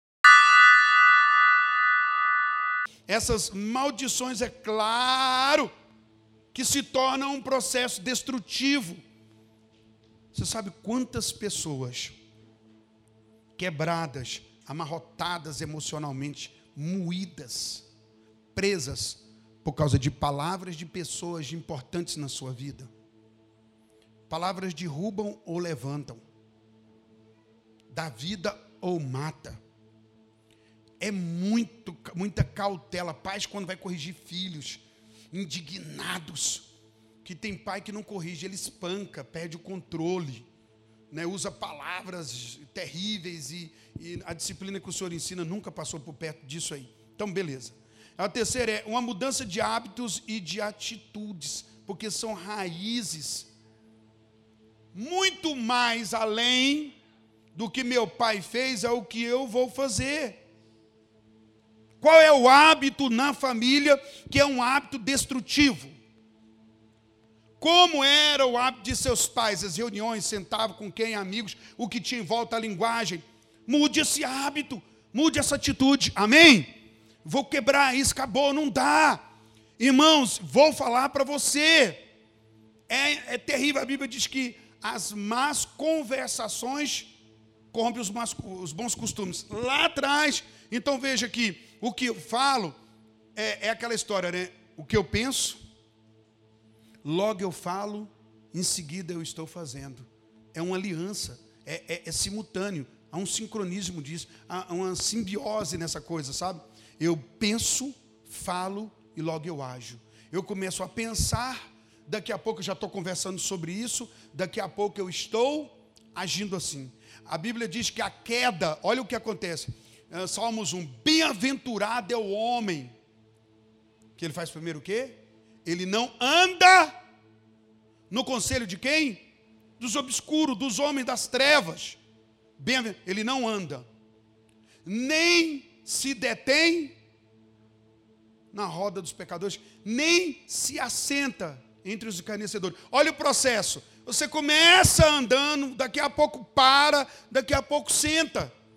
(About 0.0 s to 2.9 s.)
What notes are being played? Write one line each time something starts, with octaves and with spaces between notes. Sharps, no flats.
D6 D#6 F#6 A6 B6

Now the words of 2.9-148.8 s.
essas maldições, é claro, que se tornam um processo destrutivo. Você sabe quantas pessoas quebradas, amarrotadas emocionalmente, moídas, presas por causa de palavras de pessoas importantes na sua vida. Palavras derrubam ou levantam, dá vida ou mata. é muito, muita cautela. Pais, quando vai corrigir filhos, indignados, que tem pai que não corrige, ele espanca, perde o controle, né? usa palavras terríveis e, e a disciplina que o senhor ensina nunca passou por perto disso aí. Então, beleza. A terceira é uma mudança de hábitos e de atitudes, porque são raízes muito mais além do que meu pai fez, é o que eu vou fazer. Qual é o hábito na família que é um hábito destrutivo? Como era o hábito de seus pais, as reuniões, sentavam com quem, amigos, o que tinha em volta a linguagem. Mude esse hábito, mude essa atitude, amém? Vou quebrar isso, acabou, não dá. Irmãos, vou falar para você. É, é, terrível, a Bíblia diz que as más conversações corrompem os, os bons costumes. Lá atrás, então veja que o que eu falo é, é aquela história, né? O que eu penso, logo eu falo, em seguida eu estou fazendo. É uma aliança, é, é, é simultâneo, há um sincronismo disso, há uma simbiose nessa coisa, sabe? Eu penso, falo e logo eu ajo. Eu começo a pensar, daqui a pouco eu já estou conversando sobre isso, daqui a pouco eu estou agindo assim. A Bíblia diz que a queda, olha o que acontece. Ah, Salmos 1, bem-aventurado é o homem. Que ele faz primeiro o quê? Ele não anda no conselho de quem? Dos obscuros, dos homens das trevas. Bem, ele não anda. Nem se detém na roda dos pecadores, nem se assenta entre os encarnecedores. Olha o processo. Você começa andando, daqui a pouco para, daqui a pouco senta.